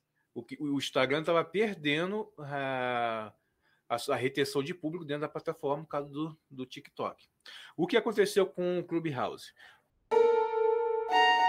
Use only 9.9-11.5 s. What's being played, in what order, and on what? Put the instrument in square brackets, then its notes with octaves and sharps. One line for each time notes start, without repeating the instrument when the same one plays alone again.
[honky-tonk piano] A4 A#4
[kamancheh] F#5 A#5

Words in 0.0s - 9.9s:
o, o Instagram estava perdendo uh, a, a, retenção de público dentro da plataforma, no caso do, do TikTok. O que aconteceu com o Clubhouse?